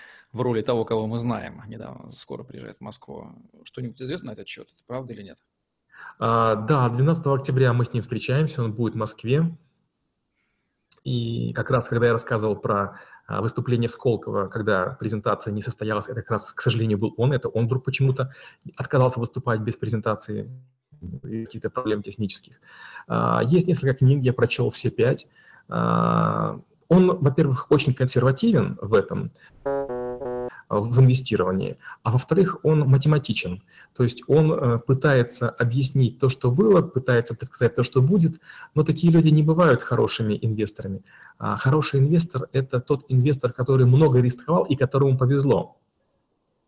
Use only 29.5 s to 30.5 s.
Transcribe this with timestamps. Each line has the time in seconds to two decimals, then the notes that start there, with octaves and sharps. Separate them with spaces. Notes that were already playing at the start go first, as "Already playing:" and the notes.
29.65 C#3
29.89 B2
30.20 C#3
30.24 B2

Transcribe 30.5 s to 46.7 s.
в инвестировании, а во-вторых, он математичен. То есть он э, пытается объяснить то, что было, пытается предсказать то, что будет, но такие люди не бывают хорошими инвесторами. А хороший инвестор– это тот инвестор, который много рисковал и которому повезло.